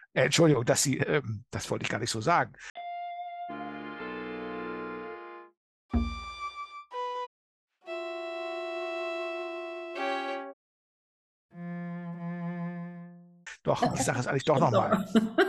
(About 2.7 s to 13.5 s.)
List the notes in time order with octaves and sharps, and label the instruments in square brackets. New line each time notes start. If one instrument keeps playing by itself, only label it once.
[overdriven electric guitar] F5
[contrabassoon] D2 [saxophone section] G#3 A#3 F4
[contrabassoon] B1 [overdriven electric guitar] A4
[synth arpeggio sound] A#1 D#2 A#3 [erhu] D6
[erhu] B4
[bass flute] F4 [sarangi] F#4 [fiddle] E5
[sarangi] C#4 [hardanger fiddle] G4 C#5
[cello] F3
F3